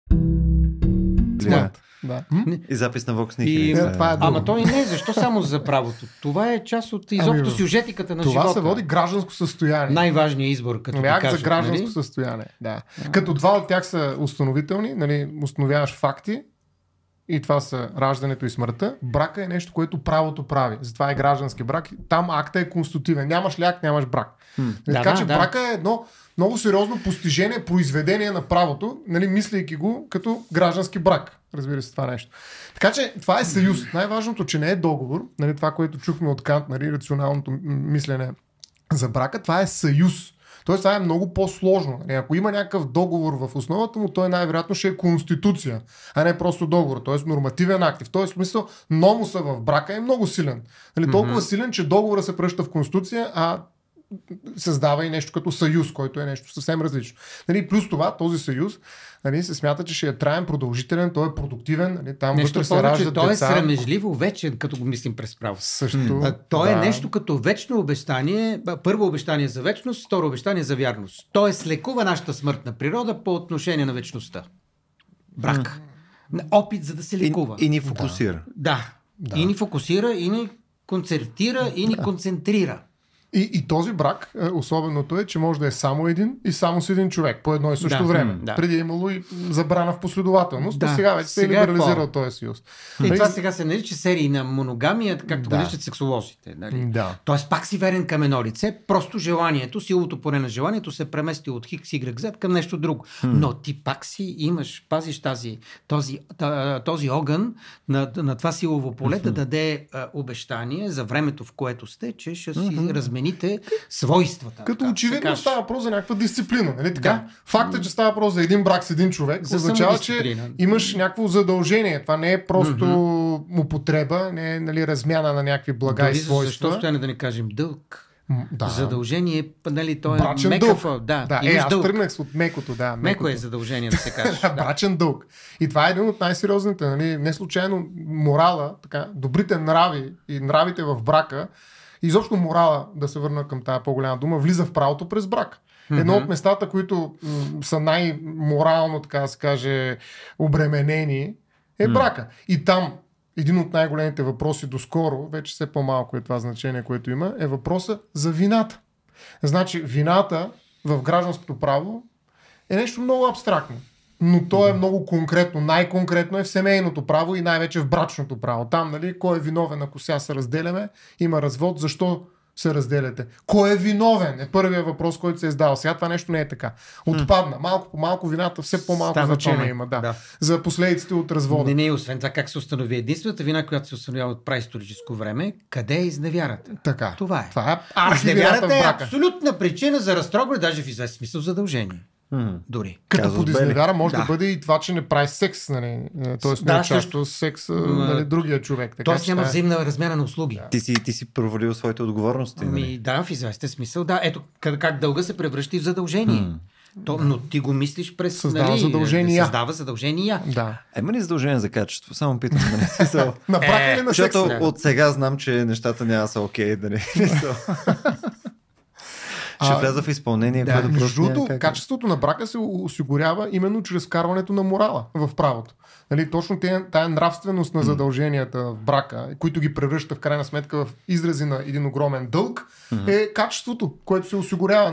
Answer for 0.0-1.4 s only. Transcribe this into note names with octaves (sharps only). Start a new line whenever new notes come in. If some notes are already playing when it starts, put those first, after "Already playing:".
C2 E3
D1
A#3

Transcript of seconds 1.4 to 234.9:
смърт. Да. И запис на Vox И... Nihili. Е, това е друго. Ама той не е, защо само за правото? Това е част от изобщо Ами, сюжетиката на Това живота. се води гражданско състояние. Най-важният избор, като Нали, го акт за кажат, гражданско нали? състояние. Да. Като два от тях са установителни, нали, установяваш факти, и това са раждането и смъртта. Брака е нещо, което правото прави. Затова е граждански брак. Там акта е конститутивен. Нямаш ли акт, нямаш брак. Нали, Да, така да, че да. брака е едно много сериозно постижение, произведение на правото, нали, мислейки го като граждански брак. Разбира се, това нещо. Така че това е съюз. Най-важното, че не е договор. Нали, това, което чухме от Кант, нали, рационалното мислене за брака, това е съюз. Тоест, това е много по-сложно. Нали, Ако има някакъв договор в основата му, той най-вероятно ще е конституция, а не просто договор, т.е. нормативен акт. В този смисъл, номуса в брака е много силен. Нали, толкова силен, че договора се пръща в конституция, а създава и нещо като съюз, който е нещо съвсем различно. Нали, плюс това, този съюз нали, се смята, че ще е траен, продължителен, той е продуктивен, нали, там Нещо вътре се повече, раждат той е деца. срамежливо вечен, като го мислим през право. Също. А, То е да. нещо като вечно обещание. Първо обещание за вечност, второ обещание за вярност. То е слекува нашата смъртна природа по отношение на вечността. Брак. На Опит за да се И, лекува. и ни фокусира. Да. Да. И ни фокусира, и ни концертира, и ни концентрира. И, и този брак, е, особеното е, че може да е само един и само с един човек по едно и също Да, време. да. Преди е имало и забрана в последователност, Да, да, сега вече се е е либерализирал по- този съюз. И Нали, това сега се нарича серии на моногамия, както Да. го наричат сексолозите. Нали? Да. Тоест пак си верен към едно лице, просто желанието, силото поне на желанието се премести от Хикс, Y, Z към нещо друго. Но ти пак си имаш, пазиш тази, този, този огън на, на това силово поле да даде а, обещание за времето, в което сте, че ще си размените свойствата. Като така очевидно става въпрос за някаква дисциплина. Нали така? Да. Факта, че става въпрос за един брак с един човек, За означава, че имаш някакво задължение. Това не е просто употреба, не е нали, размяна на някакви блага Дори и за защо свойства. стояне да не кажем дълг. Да. Задължение, нали, то е Брачен мекав, дълг. Да, да е, аз дълг. тръгнах от мекото, да. Меко е задължение да се каже. Да, брачен дълг. И това е един от най-сериозните. Нали? Не случайно морала, така, добрите нрави и нравите в брака, изобщо морала, да се върна към тази по-голяма дума, влиза в правото през брак. Едно от местата, които м, са най-морално, така да се каже, обременени, е брака. И там един от най-големите въпроси доскоро, вече все по-малко е това значение, което има, е въпроса за вината. Значи, вината в гражданското право е нещо много абстрактно. Но то е много конкретно. Най-конкретно е в семейното право и най-вече в брачното право. Там, нали, кой е виновен, ако сега се разделяме, има развод, защо се разделяте? Кой е виновен? Е първият въпрос, който се е издал. Сега това нещо не е така. Отпадна. Малко по малко вината все по-малко Става значение по-малко, има. Да. да. За последиците от развода. Не, не, освен това как се установи единствената вина, която се установява от праисторическо време, къде е изневярата? Така. Това е. Това е в Изневярата е абсолютна причина за разтрогване, даже в известен смисъл задължение. Дори. Като Казус под белли. изневяра може да. Да. бъде и това, че не прави секс, нали? Тоест не Да, участва в секс, а, М, нали, другия човек. Така, Тоест че няма е- взаимна размяна на услуги. Ти си, ти си провалил своите отговорности. нали? Ами да, в известен смисъл, да. Ето как, как дълга се превръща в задължение. То, но ти го мислиш през... Създава нали, задължения. Създава задължения. Да. Има ли задължение за качество? Само питам. Нали? Смисъл, На брака Е, на секса? Защото от сега знам, че нещата няма да са окей. Нали? Ще вляза в изпълнение, да, което Между другото, как- качеството на брака се осигурява именно чрез вкарването на морала в правото. Нали, точно тая нравственост на задълженията в брака, които ги превръща в крайна сметка в изрази на един огромен дълг, е качеството, което се осигурява.